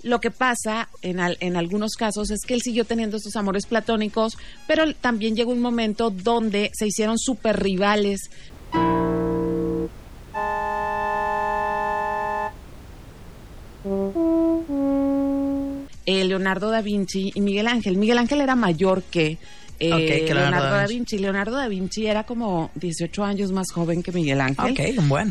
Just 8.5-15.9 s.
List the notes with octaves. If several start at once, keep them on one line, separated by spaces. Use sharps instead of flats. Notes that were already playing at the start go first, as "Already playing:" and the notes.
A#1 E4 B5
G#3 A5
G3
E4
C#4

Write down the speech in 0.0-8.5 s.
lo que pasa en, al- en algunos casos es que él siguió teniendo estos amores platónicos, pero también llegó un momento donde se hicieron súper rivales